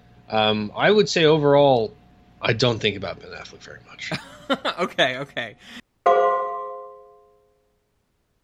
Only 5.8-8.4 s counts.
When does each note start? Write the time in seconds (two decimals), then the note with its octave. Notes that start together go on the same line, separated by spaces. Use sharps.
6.06 G#4 C5 F5 C6 D6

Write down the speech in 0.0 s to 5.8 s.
Um, I would say overall, I don't think about Ben Affleck very much. okay, okay.